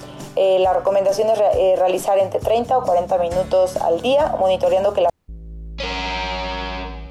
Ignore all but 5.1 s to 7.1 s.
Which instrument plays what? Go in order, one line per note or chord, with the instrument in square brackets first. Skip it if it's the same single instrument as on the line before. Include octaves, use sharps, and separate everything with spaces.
[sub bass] A1
[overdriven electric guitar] C#4 A#4